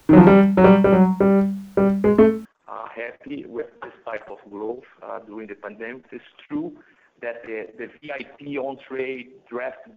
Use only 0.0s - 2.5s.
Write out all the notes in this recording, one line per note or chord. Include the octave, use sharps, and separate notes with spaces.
D#3
F#3
F3
G3
F#3
G3
G3
F#3
G3
G3
G#3
A3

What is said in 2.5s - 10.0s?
happy with this type of growth during the pandemic. It's true that the VIP on-trade, draft